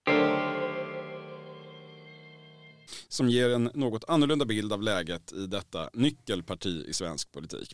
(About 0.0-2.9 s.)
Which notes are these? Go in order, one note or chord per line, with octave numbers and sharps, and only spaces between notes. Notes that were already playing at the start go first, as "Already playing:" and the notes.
D3 D#3 F#3 A3 G4 A#4 C5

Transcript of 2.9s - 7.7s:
som ger en något annorlunda bild av läget i detta nyckelparti i svensk politik.